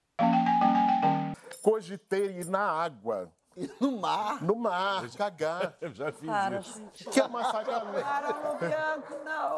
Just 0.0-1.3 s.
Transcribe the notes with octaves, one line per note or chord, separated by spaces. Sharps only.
F3 A#3 C#4 F5
G5
G#5
G3 A#3 C#4 G5
G#5
G5
D#3 G3 C#4 G5